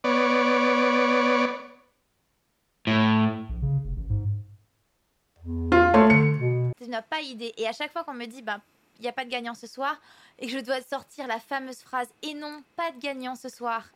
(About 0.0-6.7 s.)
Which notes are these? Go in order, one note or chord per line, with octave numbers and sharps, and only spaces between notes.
B3 C#5 D5
A2
A#1
C#3
F1
A1
G#2
E2
F4
A3 C#5 C6
D3 C#7
B2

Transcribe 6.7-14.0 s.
Tu n'as pas idée. Et à chaque fois qu'on me dit, bah, il n'y a pas de gagnant ce soir, et que je dois sortir la fameuse phrase, et non, pas de gagnant ce soir,